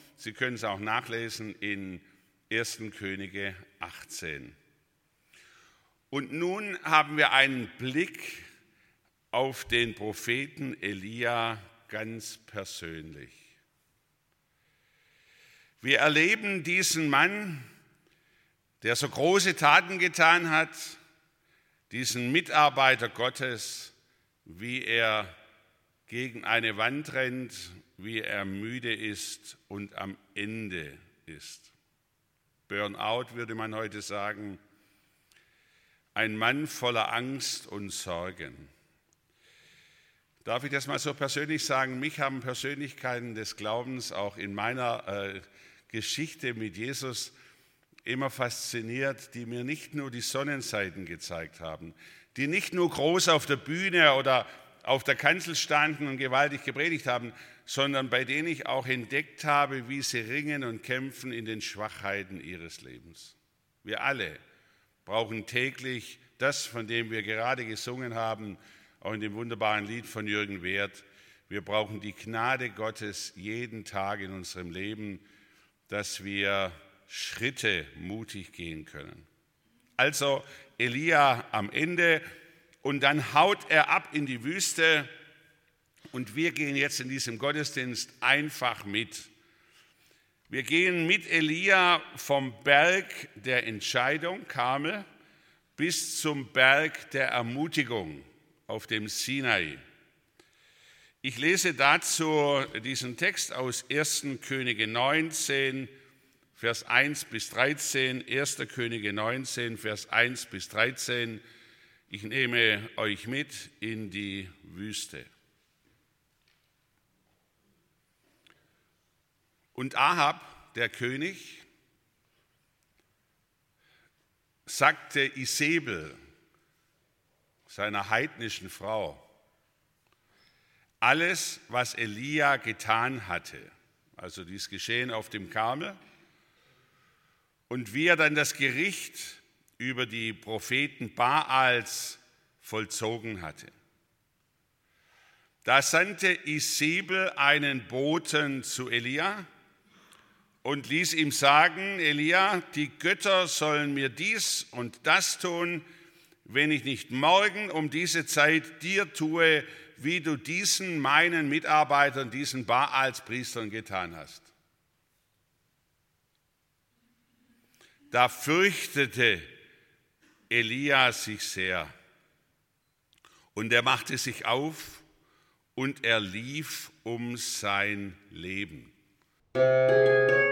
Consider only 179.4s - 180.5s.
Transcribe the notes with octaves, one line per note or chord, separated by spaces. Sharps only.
C3
G#4
G#5
C#5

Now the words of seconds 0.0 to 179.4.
Sie können es auch nachlesen in 1. Könige 18. Und nun haben wir einen Blick auf den Propheten Elia ganz persönlich. Wir erleben diesen Mann, der so große Taten getan hat, diesen Mitarbeiter Gottes, wie er gegen eine Wand rennt, wie er müde ist und am Ende ist. Burnout würde man heute sagen ein Mann voller Angst und Sorgen. Darf ich das mal so persönlich sagen? Mich haben Persönlichkeiten des Glaubens auch in meiner äh, Geschichte mit Jesus immer fasziniert, die mir nicht nur die Sonnenseiten gezeigt haben, die nicht nur groß auf der Bühne oder auf der Kanzel standen und gewaltig gepredigt haben, sondern bei denen ich auch entdeckt habe, wie sie ringen und kämpfen in den Schwachheiten ihres Lebens. Wir alle brauchen täglich das, von dem wir gerade gesungen haben, auch in dem wunderbaren Lied von Jürgen Wert. Wir brauchen die Gnade Gottes jeden Tag in unserem Leben, dass wir Schritte mutig gehen können. Also Elia am Ende und dann haut er ab in die Wüste und wir gehen jetzt in diesem Gottesdienst einfach mit. Wir gehen mit Elia vom Berg der Entscheidung, Karmel, bis zum Berg der Ermutigung auf dem Sinai. Ich lese dazu diesen Text aus 1. Könige 19, Vers 1 bis 13, 1. Könige 19, Vers 1 bis 13. Ich nehme euch mit in die Wüste. Und Ahab, der König, sagte Isabel, seiner heidnischen Frau, alles, was Elia getan hatte, also dies Geschehen auf dem Karmel, und wie er dann das Gericht über die Propheten Baals vollzogen hatte. Da sandte Isabel einen Boten zu Elia und ließ ihm sagen, Elia, die Götter sollen mir dies und das tun, wenn ich nicht morgen um diese Zeit dir tue, wie du diesen meinen Mitarbeitern, diesen Baalspriestern getan hast. Da fürchtete Elia sich sehr und er machte sich auf und er lief um sein Leben.